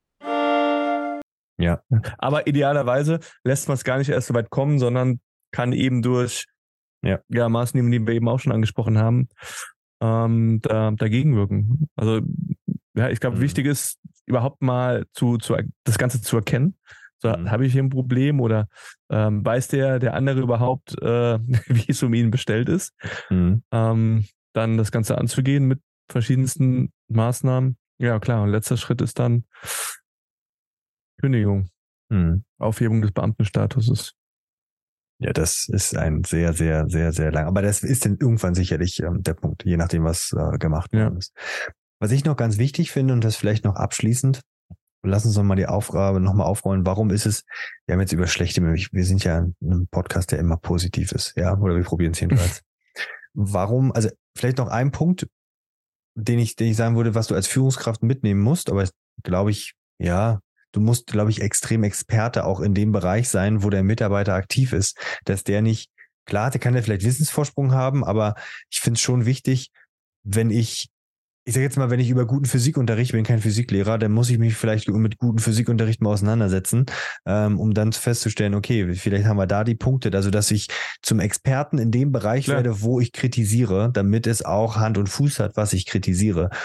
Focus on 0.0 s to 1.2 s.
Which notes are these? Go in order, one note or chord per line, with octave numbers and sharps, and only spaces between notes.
D4 A#4 F5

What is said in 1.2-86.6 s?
Ja. Aber idealerweise lässt man es gar nicht erst so weit kommen, sondern kann eben durch ja. Ja, Maßnahmen, die wir eben auch schon angesprochen haben, ähm, da, dagegen wirken. Also ja, ich glaube, mhm. wichtig ist überhaupt mal zu, zu das Ganze zu erkennen. So, mhm. habe ich hier ein Problem oder ähm, weiß der der andere überhaupt, äh, wie es um ihn bestellt ist? Mhm. Ähm, dann das Ganze anzugehen mit verschiedensten Maßnahmen. Ja, klar. Und letzter Schritt ist dann Kündigung. Mhm. Aufhebung des Beamtenstatuses. Ja, das ist ein sehr, sehr, sehr, sehr lang. Aber das ist dann irgendwann sicherlich ähm, der Punkt, je nachdem, was äh, gemacht worden ja. ist. Was ich noch ganz wichtig finde und das vielleicht noch abschließend, lass uns noch mal die Aufgabe nochmal aufrollen. Warum ist es, wir haben jetzt über schlechte, wir sind ja ein Podcast, der immer positiv ist, ja, oder wir probieren es jedenfalls. Warum, also vielleicht noch ein Punkt, den ich, den ich sagen würde, was du als Führungskraft mitnehmen musst, aber glaube ich, ja, du musst, glaube ich, extrem Experte auch in dem Bereich sein, wo der Mitarbeiter aktiv ist, dass der nicht, klar, der kann ja vielleicht Wissensvorsprung haben, aber ich finde es schon wichtig, wenn ich ich sage jetzt mal, wenn ich über guten Physikunterricht, bin kein Physiklehrer, dann muss ich mich vielleicht mit guten Physikunterricht mal auseinandersetzen, ähm, um dann festzustellen, okay, vielleicht haben wir da die Punkte, also dass ich zum Experten in dem Bereich Klar. werde, wo ich kritisiere, damit es auch Hand und Fuß hat, was ich kritisiere.